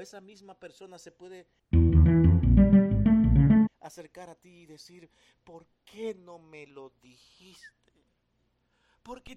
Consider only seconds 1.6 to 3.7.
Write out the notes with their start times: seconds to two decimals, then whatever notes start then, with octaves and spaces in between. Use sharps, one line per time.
1.73 E2
1.92 D#2
2.06 E3
2.24 F2
2.43 A#1
2.57 G3
2.73 G3
2.91 G#1
3.06 A3
3.24 A#1
3.35 C#3
3.50 A3